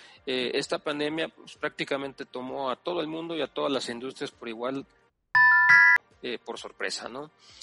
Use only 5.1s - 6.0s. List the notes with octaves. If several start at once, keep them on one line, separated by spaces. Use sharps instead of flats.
B5 A6
F6
F6 G#6 B6